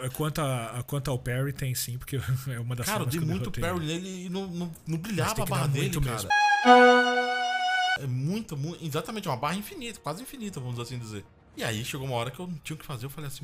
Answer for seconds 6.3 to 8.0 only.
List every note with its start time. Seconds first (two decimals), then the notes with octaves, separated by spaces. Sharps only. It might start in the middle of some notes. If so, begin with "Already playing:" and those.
Already playing: G#5
6.65 B3 F#5
7.18 F#5